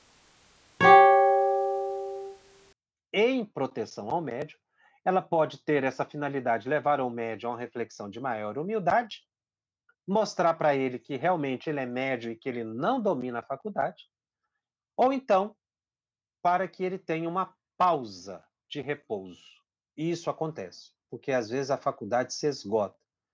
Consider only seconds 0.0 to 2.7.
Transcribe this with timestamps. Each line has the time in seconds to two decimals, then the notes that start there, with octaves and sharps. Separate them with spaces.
0.81 G4 C#5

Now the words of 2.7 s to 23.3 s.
em proteção ao médium, ela pode ter essa finalidade, levar o médium a uma reflexão de maior humildade, mostrar para ele que realmente ele é médio e que ele não domina a faculdade, ou então, para que ele tenha uma pausa de repouso. E isso acontece, porque às vezes a faculdade se esgota.